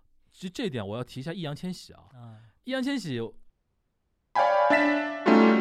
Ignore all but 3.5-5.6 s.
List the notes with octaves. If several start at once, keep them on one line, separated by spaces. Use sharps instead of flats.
C#5 D5 F5 G5 G#5 B5
D4 E5 A6 B6 E7
G3 A3 C#4 D#4 F4 F#4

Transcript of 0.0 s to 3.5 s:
其实这一点我要提一下易烊千玺啊，啊，易烊千玺